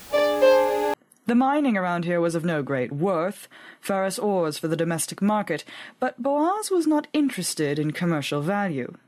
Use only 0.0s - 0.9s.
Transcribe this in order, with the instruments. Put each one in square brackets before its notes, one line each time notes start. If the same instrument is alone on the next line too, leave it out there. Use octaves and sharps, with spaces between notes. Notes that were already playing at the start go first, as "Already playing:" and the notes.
[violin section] D4 G#4 D5
C5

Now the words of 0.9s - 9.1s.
The mining around here was of no great worth, ferrous ores for the domestic market, but Boaz was not interested in commercial value.